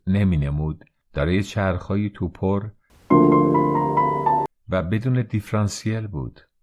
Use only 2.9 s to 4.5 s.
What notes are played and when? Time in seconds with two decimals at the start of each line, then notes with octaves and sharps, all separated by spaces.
3.10 D2 D3 F3 A#3 C6
3.32 C6
3.54 B5
3.75 A#5
3.97 B5
4.26 A5